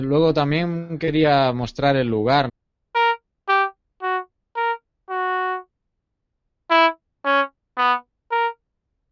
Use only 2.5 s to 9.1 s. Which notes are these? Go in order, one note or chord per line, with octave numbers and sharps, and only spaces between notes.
A#4
G4
F#4
A#4
F#4
E4
C#4
B3
A#4